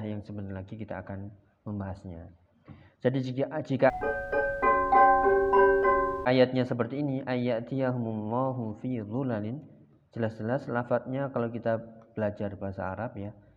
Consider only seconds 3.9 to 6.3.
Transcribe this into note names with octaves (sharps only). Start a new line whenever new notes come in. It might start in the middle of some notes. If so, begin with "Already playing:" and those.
Already playing: F#5
D4 A4 C#5
D4 A4 C#5
C#4 F#4 A4 C#5
C#4 F#4 A4 C#5 G5
C#4 G4 C#5
C#4 G4 C#5 B5
C#4 F#4 C#5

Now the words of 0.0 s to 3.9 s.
yang sebentar lagi kita akan membahasnya. Jadi jika, jika